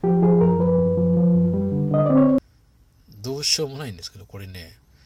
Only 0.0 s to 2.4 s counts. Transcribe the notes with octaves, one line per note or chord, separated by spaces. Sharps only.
F3 G4
F3 G#4
F#2 A#4
F3 B4
F#2
F3
F3
F#2
G3
D3
D3 D#5
C4 D5
C#5